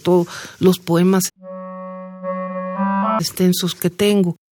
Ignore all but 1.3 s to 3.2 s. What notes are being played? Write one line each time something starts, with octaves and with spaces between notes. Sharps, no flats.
F#3
F#3
F#3
G3
A3